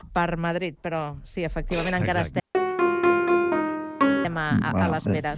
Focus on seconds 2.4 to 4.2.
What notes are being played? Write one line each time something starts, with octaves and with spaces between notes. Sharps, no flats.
F#4
F4
F4
F4
D#4
C#4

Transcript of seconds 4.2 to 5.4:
estem a, a, a l'espera.